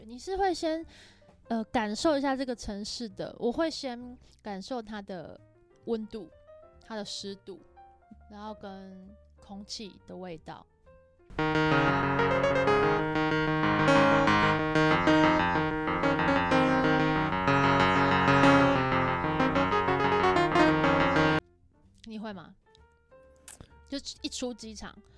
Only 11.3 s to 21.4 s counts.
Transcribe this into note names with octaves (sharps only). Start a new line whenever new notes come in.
D#3
D#3
C#3
F#2
C#3
F#2 A#4
C5
F#2
C#5
C#3 C5
G#2 G#4
D#3
D#3
D#3
D#3
D#3
G#2
D#3
C#4
G#2
D#3
G#2
D#3
D#3
D#3
F2
D#3 D#4
F2
F2
D#3
D#3
F2
D#3 C#4
F2
C#4
F2
D#3 C4
F#2
D#3
D#3
F#2
F#2
C#3
F#2
F#2
C#3
F#2
C#3
F2 C#4
C3
C3
F2
F2
D#3
F#2 C4
F#2 C#4
F#2 G#4
C#3 F#4
G#4
F#2
G#4
F#2 F#4
D#3 F4
F2 F4
D#4
D#3
F2 C#4
F2
D#3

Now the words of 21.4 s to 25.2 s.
你会吗？就一出机场，